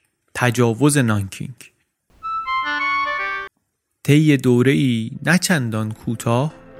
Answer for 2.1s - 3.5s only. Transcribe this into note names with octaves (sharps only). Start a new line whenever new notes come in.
E6
C6
D4
C#6
D5
G4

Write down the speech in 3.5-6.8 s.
طی دوره ای نچندان کوتاه